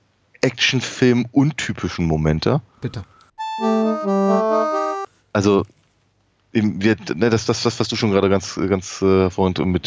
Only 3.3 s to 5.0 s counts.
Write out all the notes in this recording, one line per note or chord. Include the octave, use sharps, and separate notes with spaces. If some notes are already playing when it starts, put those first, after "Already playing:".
A5
A3 G4
D#4
G3 G4
A3
D#4
G4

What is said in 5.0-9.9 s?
Also, eben, wir, ne, das, das, das, was du schon gerade ganz, ganz äh, vorhin mit